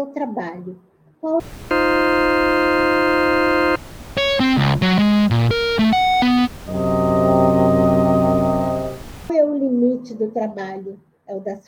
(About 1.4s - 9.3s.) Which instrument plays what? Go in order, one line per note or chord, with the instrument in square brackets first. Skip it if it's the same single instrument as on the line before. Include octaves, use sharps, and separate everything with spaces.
[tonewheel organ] D#4 F4 C5
[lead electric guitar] C#5
C4
C#2
F#3
G#3
A#2
A#4
A3
F#5
B3
[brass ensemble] F#2 C3 D#5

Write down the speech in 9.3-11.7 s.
é o limite do trabalho? É o das